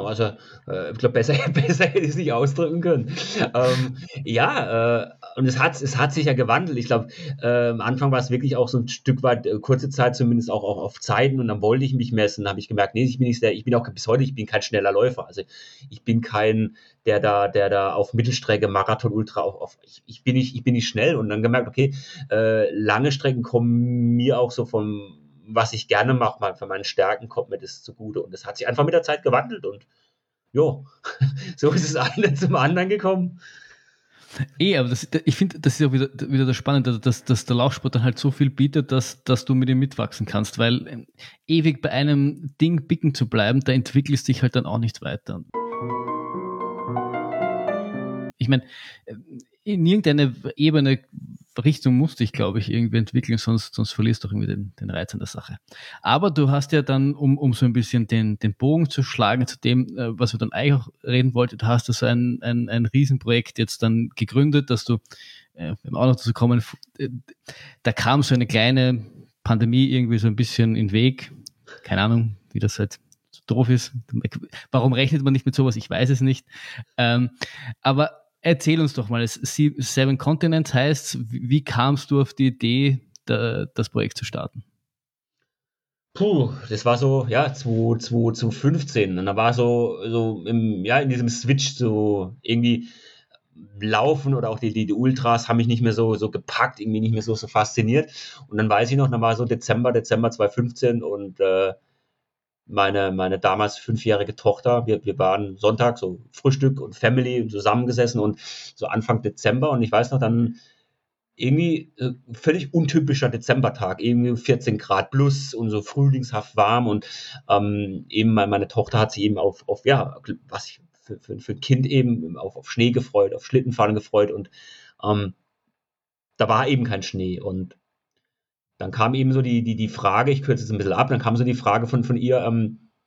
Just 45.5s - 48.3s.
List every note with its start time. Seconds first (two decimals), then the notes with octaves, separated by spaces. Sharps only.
45.54 A#3 B5
45.72 C#6
45.81 B2
45.90 B5
46.07 D#4 C6
46.34 F#3
46.60 A#3 C6
46.78 C6
46.88 B2
46.96 F#5
47.14 D#4 F5
47.32 E5
47.41 F#3 F5
47.49 E5
47.67 G#3 D5
47.93 C3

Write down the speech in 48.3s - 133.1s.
Ich meine, in irgendeine Ebene Richtung musste ich, glaube ich, irgendwie entwickeln, sonst, sonst verlierst du irgendwie den, den Reiz an der Sache. Aber du hast ja dann, um, um so ein bisschen den, den Bogen zu schlagen zu dem, äh, was wir dann eigentlich auch reden wollten, du hast du so ein, ein, ein Riesenprojekt jetzt dann gegründet, dass du, äh, wenn wir auch noch dazu kommen, äh, da kam so eine kleine Pandemie irgendwie so ein bisschen in den Weg. Keine Ahnung, wie das halt so doof ist. Warum rechnet man nicht mit sowas? Ich weiß es nicht. Ähm, aber erzähl uns doch mal, Seven Continents heißt, wie kamst du auf die Idee, das Projekt zu starten? Puh, das war so, ja, 2015. Und da war so, so im, ja, in diesem Switch so irgendwie Laufen oder auch die, die, die Ultras haben mich nicht mehr so, so gepackt, irgendwie nicht mehr so, so fasziniert. Und dann weiß ich noch, dann war so Dezember, Dezember 2015 und äh, meine, meine damals fünfjährige Tochter, wir, wir waren Sonntag so Frühstück und Family zusammengesessen und so Anfang Dezember und ich weiß noch, dann irgendwie äh, völlig untypischer Dezembertag, irgendwie 14 Grad plus und so frühlingshaft warm und ähm, eben meine Tochter hat sich eben auf, auf ja, was ich für, für, für ein Kind eben auf, auf Schnee gefreut, auf Schlittenfahren gefreut und ähm, da war eben kein Schnee und dann kam eben so die, die, die Frage, ich kürze jetzt ein bisschen ab, dann kam so die Frage von, von ihr, ähm,